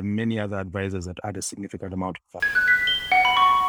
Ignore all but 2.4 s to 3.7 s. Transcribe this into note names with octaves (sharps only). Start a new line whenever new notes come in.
G#6
F#6
B6
G7
F#5
B5
C#6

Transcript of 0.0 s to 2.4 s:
are many other advisors that add a significant amount of